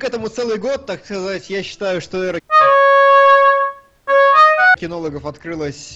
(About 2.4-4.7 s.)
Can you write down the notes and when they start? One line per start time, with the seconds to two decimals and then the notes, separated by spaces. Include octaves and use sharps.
2.52 D#5
2.61 C#5
4.09 C#5
4.34 D#5
4.58 F#5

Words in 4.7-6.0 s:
кинологов открылась